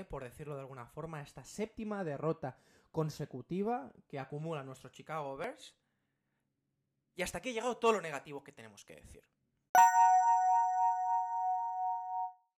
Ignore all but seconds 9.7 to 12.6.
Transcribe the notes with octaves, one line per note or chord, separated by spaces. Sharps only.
F#5 A#5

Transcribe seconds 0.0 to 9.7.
por decirlo de alguna forma, esta séptima derrota consecutiva que acumula nuestro Chicago Bears. Y hasta aquí ha llegado todo lo negativo que tenemos que decir.